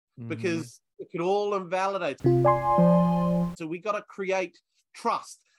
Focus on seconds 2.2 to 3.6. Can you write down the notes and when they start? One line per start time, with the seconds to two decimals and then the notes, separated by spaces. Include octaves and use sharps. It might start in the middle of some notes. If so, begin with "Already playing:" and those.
2.24 C3 F4
2.45 D5 G#5 C6
2.78 F3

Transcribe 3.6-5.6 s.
So we got to create trust.